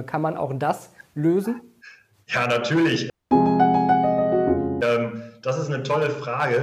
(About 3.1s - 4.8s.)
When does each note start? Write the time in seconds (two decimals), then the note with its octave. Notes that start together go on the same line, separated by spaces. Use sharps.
3.31 C3 F3 G#3 G#5
3.46 G#5
3.59 F#5
3.74 G#5
3.89 F#5
4.03 D#5
4.18 D#5
4.32 F#4
4.47 F2 C#3 G#3 F4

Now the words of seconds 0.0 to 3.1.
Kann man auch das lösen? Ja, natürlich.